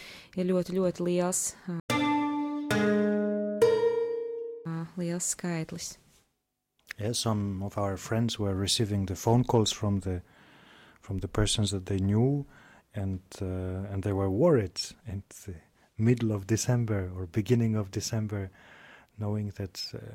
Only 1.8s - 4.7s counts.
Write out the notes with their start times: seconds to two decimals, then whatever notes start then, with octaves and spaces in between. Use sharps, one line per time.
1.90 D4
2.71 G#3
3.62 A#4